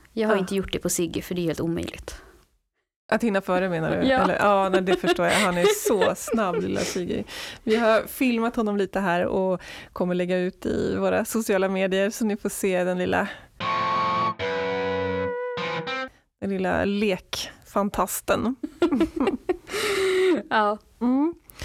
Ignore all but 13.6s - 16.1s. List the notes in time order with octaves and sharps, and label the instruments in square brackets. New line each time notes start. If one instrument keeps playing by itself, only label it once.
[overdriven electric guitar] A2 F3 [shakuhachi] C#6
[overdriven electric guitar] F#2 [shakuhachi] B4
[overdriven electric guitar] E3 F3
C4